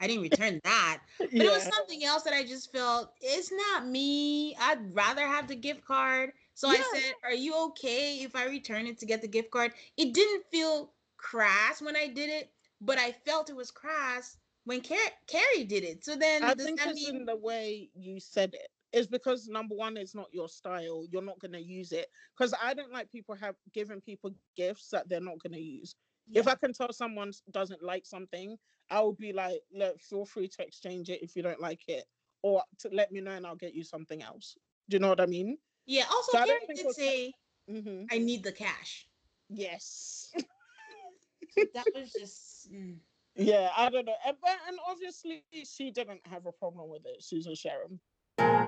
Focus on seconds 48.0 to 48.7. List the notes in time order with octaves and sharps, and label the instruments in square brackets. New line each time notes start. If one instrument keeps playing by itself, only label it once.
[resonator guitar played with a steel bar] A#2 F3 G#3 A#4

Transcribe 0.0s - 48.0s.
I didn't return that. But it was something else that I just felt it's not me. I'd rather have the gift card. So Yeah. I said, Are you okay if I return it to get the gift card? It didn't feel crass when I did it, but I felt it was crass when Car- Carrie did it. So then I think it's mean in the way you said it. It's because number one, it's not your style. You're not gonna use it. Because I don't like people have giving people gifts that they're not gonna use. If I can tell someone doesn't like something, I will be like, look, feel free to exchange it if you don't like it, or to let me know and I'll get you something else. Do you know what I mean? Yeah, also So I don't Carrie think it did say hmm I need the cash. Yes. That was just mm. Yeah, I don't know. And, but, and obviously, she didn't have a problem with it, Susan Sharon.